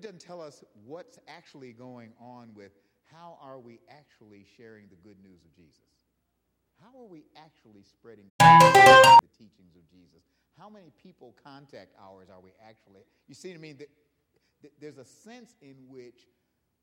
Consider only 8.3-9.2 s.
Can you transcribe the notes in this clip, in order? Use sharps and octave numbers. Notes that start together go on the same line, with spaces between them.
E3
C5
G4
C5
A#5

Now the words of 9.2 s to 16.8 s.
the teachings of Jesus? How many people contact hours are we actually? You see what I mean? There's a sense in which